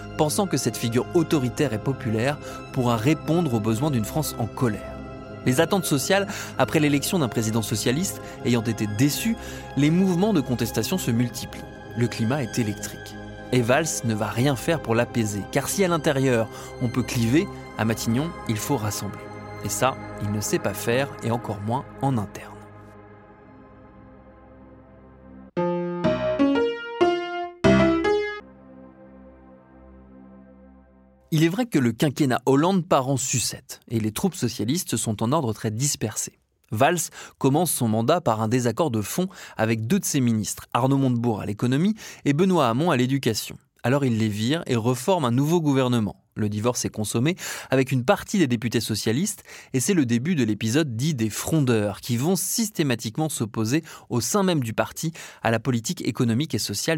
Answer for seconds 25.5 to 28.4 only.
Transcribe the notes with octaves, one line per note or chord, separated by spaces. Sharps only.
F3
B1
C#4
A#4
F4
C2
E4
G#4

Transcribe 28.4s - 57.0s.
Il est vrai que le quinquennat Hollande part en sucette et les troupes socialistes sont en ordre très dispersé. Valls commence son mandat par un désaccord de fond avec deux de ses ministres, Arnaud Montebourg à l'économie et Benoît Hamon à l'éducation. Alors il les vire et reforme un nouveau gouvernement. Le divorce est consommé avec une partie des députés socialistes et c'est le début de l'épisode dit des frondeurs qui vont systématiquement s'opposer au sein même du parti à la politique économique et sociale